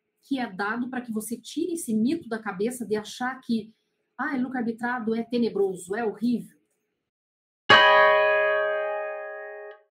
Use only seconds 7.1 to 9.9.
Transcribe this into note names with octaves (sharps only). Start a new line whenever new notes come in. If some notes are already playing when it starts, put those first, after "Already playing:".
G#4 C#5 D#5 G5 B5